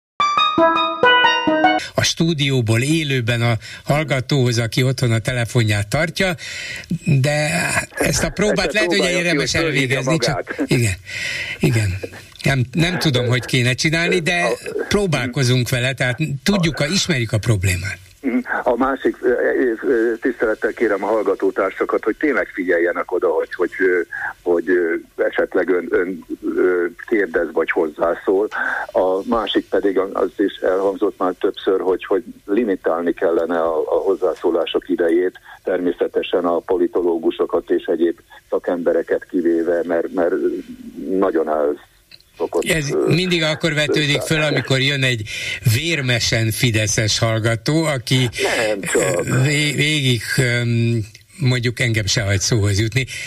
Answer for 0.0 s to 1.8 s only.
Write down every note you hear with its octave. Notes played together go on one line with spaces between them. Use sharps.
D6
D#6
E4
D#6
B4
A#5
D#4
F#5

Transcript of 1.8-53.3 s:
a stúdióból élőben a hallgatóhoz, aki otthon a telefonját tartja, de ezt a próbát lehet, hogy érdemes elvégezni. Csak, igen, igen. Nem, nem tudom, hogy kéne csinálni, de próbálkozunk vele, tehát tudjuk, a, ismerjük a problémát. A másik, tisztelettel kérem a hallgatótársakat, hogy tényleg figyeljenek oda, hogy, hogy, hogy esetleg ön, ön kérdez vagy hozzászól. A másik pedig az is elhangzott már többször, hogy, hogy limitálni kellene a, a hozzászólások idejét, természetesen a politológusokat és egyéb szakembereket kivéve, mert, mert nagyon el szokott. Ez mindig akkor vetődik föl, amikor jön egy vérmesen fideszes hallgató, aki végig mondjuk engem se hagy szóhoz jutni,